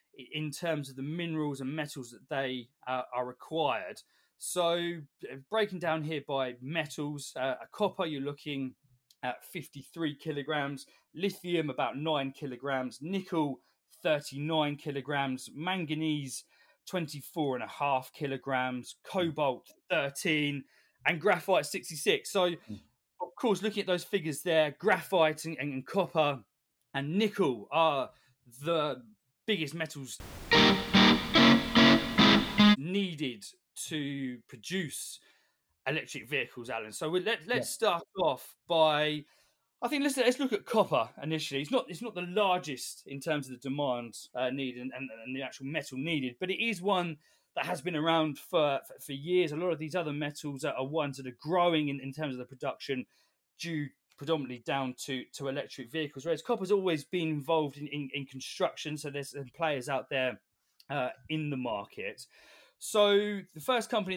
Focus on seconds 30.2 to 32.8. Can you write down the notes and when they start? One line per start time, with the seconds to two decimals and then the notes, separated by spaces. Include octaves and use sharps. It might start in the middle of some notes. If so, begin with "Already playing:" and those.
30.53 G3 A#3 D#4 G4 A#4
30.95 G3 A#3 D#4 G4 A#4
31.35 A#3 C#4 E4
31.77 A#3 C#4 E4
32.19 G#3 C4 E4 G#4
32.59 G#3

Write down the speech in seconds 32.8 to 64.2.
needed to produce electric vehicles, Alan. So let, us yeah. start off by. I think let's let's look at copper initially. It's not it's not the largest in terms of the demand uh, needed and, and, and the actual metal needed, but it is one that has been around for, for, years. A lot of these other metals are, ones that are growing in, in terms of the production due predominantly down to, to electric vehicles, whereas copper's always been involved in, in, in construction. So there's players out there uh, in the market. So the first company